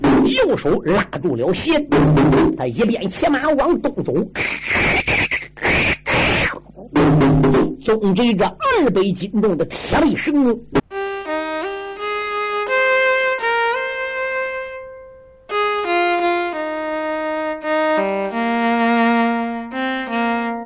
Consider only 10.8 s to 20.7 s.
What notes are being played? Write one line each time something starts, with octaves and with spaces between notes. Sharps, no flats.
G4
D#4
G4
G#4
C5
A#4
C5
G#4
F4
F4
D#4
D#4
G3
A#3
C4
A#3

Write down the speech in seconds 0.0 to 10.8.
右手拉住了弦。他一边骑马往东走。总之，这二百斤重的铁背绳